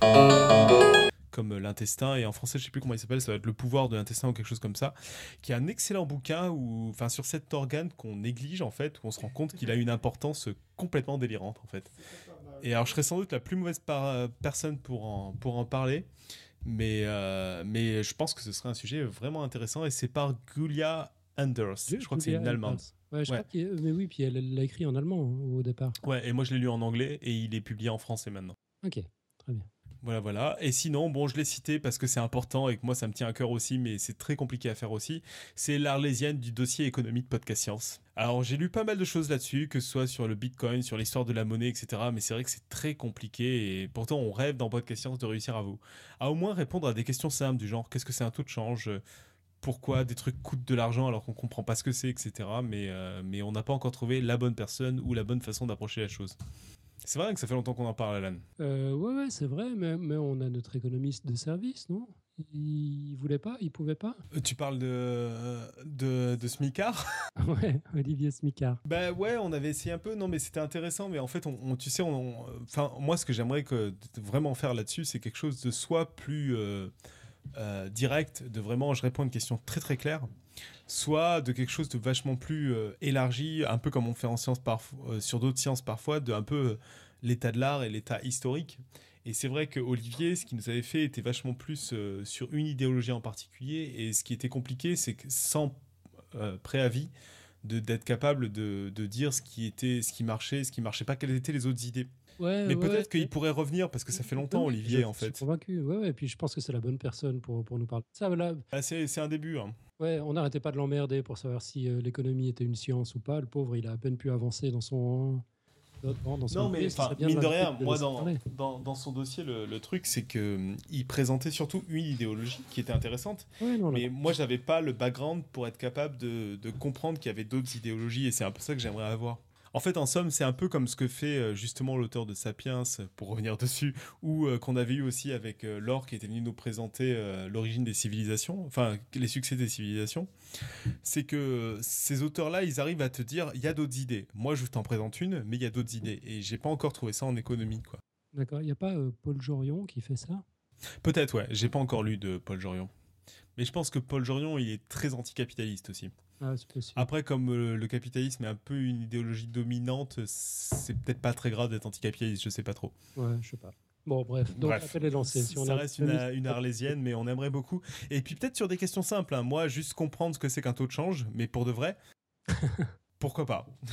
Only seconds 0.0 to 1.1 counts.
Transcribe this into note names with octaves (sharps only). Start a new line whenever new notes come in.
A2
C#3
D4
A2
B2
G#4
G#5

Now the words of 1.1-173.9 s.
comme euh, l'intestin, et en français, je sais plus comment il s'appelle, ça va être le pouvoir de l'intestin ou quelque chose comme ça, qui est un excellent bouquin où, enfin, sur cet organe qu'on néglige en fait, où on se rend compte qu'il a une importance complètement délirante en fait. Et alors, je serais sans doute la plus mauvaise euh, personne pour en, pour en parler, mais, euh, mais je pense que ce serait un sujet vraiment intéressant et c'est par Julia Anders. Je crois que c'est une Allemande. Anders. Ouais, je Ouais. crois qu'il- mais oui, puis elle elle l'a écrit en allemand hein, au départ. Ouais, et moi je l'ai lu en anglais et il est publié en français maintenant. Ok, très bien. Voilà, voilà. Et sinon, bon, je l'ai cité parce que c'est important et que moi ça me tient à cœur aussi, mais c'est très compliqué à faire aussi. C'est l'Arlésienne du dossier économie de Podcast Science. Alors, j'ai lu pas mal de choses là-dessus, que ce soit sur le Bitcoin, sur l'histoire de la monnaie, etc. Mais c'est vrai que c'est très compliqué et pourtant on rêve dans Podcast Science de réussir à vous. À au moins répondre à des questions simples du genre qu'est-ce que c'est un taux de change? Pourquoi des trucs coûtent de l'argent alors qu'on comprend pas ce que c'est, etc. Mais, euh, mais on n'a pas encore trouvé la bonne personne ou la bonne façon d'approcher la chose. C'est vrai que ça fait longtemps qu'on en parle, Alan. Euh, ouais, ouais, c'est vrai, mais, mais on a notre économiste de service, non? Il voulait pas Il pouvait pas? Euh, Tu parles de, de, de Smicard Ouais, Olivier Smicard. Bah ouais, on avait essayé un peu, non mais c'était intéressant, mais en fait, on, on- tu sais, on, on- enfin moi ce que j'aimerais que vraiment faire là-dessus, c'est quelque chose de soit plus euh, euh, direct, de vraiment je réponds à une question très très claire, soit de quelque chose de vachement plus euh, élargi, un peu comme on fait en sciences euh, sur d'autres sciences parfois, de un peu euh, l'état de l'art et l'état historique. Et c'est vrai que Olivier, ce qu'il nous avait fait était vachement plus sur une idéologie en particulier, et ce qui était compliqué, c'est que sans préavis, de- d'être capable de, de dire ce qui était, ce qui marchait, ce qui marchait pas, quelles étaient les autres idées. Ouais, Mais ouais, peut-être ouais. qu'il pourrait revenir parce que ça fait longtemps, Olivier, je- en Je suis fait. convaincu, ouais, ouais, et puis je pense que c'est la bonne personne pour, pour nous parler. Ça, voilà. Ah, c'est c'est un début. hein. Ouais, on n'arrêtait pas de l'emmerder pour savoir si euh, l'économie était une science ou pas. Le pauvre, il a à peine pu avancer dans son. dans son Non, mais bien mine de rien, de moi, dans, parler. dans, dans son dossier, le, le truc, c'est que hum, il présentait surtout une idéologie qui était intéressante. Ouais, non, mais moi, j'avais pas le background pour être capable de, de comprendre qu'il y avait d'autres idéologies, et c'est un peu ça que j'aimerais avoir. En fait, en somme, c'est un peu comme ce que fait euh, justement l'auteur de Sapiens, pour revenir dessus, ou euh, qu'on avait eu aussi avec euh, Laure qui était venu nous présenter euh, l'origine des civilisations, enfin les succès des civilisations. C'est que euh, ces auteurs-là, ils arrivent à te dire, il y a d'autres idées. Moi, je t'en présente une, mais il y a d'autres idées, et j'ai pas encore trouvé ça en économie, quoi. D'accord. Il n'y a pas euh, Paul Jorion qui fait ça? Peut-être, ouais. J'ai pas encore lu de Paul Jorion. Mais je pense que Paul Jorion, il est très anticapitaliste aussi. Ah. Après, comme euh, le capitalisme est un peu une idéologie dominante, c'est peut-être pas très grave d'être anticapitaliste, je sais pas trop. Ouais, je sais pas. Bon, bref. Donc, Bref. est lancé. Si on ça a- reste une, une arlésienne, mais on aimerait beaucoup. Et puis peut-être sur des questions simples. hein. Moi, juste comprendre ce que c'est qu'un taux de change, mais pour de vrai, pourquoi pas?